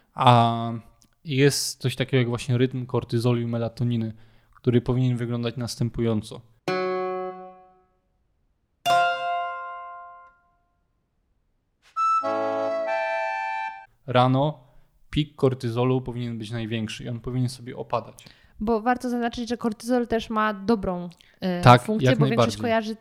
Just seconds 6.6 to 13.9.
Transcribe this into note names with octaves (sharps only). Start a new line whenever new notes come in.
F#3
C5 F5
E6
A2 C#4 E5
G5 A5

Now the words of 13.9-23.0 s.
Rano pik kortyzolu powinien być największy i on powinien sobie opadać. Bo warto zaznaczyć, że kortyzol też ma dobrą y, Tak, funkcję, jak bo większość kojarzy,